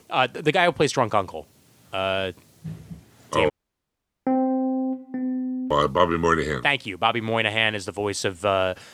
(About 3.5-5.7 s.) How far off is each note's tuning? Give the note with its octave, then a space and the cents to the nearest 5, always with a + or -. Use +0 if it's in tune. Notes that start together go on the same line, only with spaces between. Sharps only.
C4 -5
C4 -40